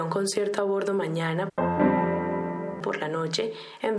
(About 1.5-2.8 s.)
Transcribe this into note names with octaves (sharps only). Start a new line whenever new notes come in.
F2 C5
D3 G3 C4
F2